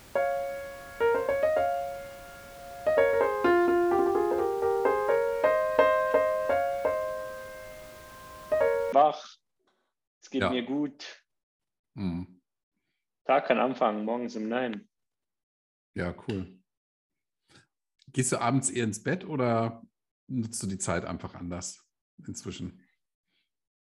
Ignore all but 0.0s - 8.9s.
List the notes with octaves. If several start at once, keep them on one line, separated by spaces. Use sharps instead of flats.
C#5 F5
A#4
C5
C#5
D#5
C#5 F5
D#5
A#4 C#5
A#4
G#4 C5
F4
F4
G4
F4
G4
F4 G#4
C5
G4 A#4
G4 A#4
G#4 C5
A#4 C#5
C5 D#5
C5 D#5
C5 D#5
C#5 F5
C5 D#5
D#5
A#4 C#5